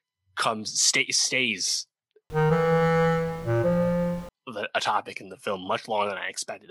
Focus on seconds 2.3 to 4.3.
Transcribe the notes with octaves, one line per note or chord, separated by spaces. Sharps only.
D#3
E3
A#2
F3